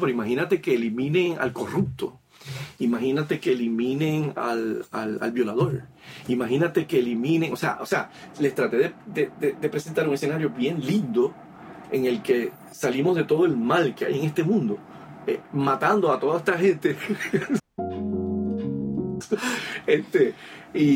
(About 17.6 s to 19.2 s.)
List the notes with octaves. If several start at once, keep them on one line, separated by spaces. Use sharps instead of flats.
F#2 F5
G#3
F#2
G#3
A#3
C#3
C#2
F#3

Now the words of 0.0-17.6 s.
pero imagínate que eliminen al corrupto, imagínate que eliminen al, al, al violador, imagínate que eliminen, o sea, o sea les traté de, presentar un escenario bien lindo en el que salimos de todo el mal que hay en este mundo, eh, matando a toda esta gente.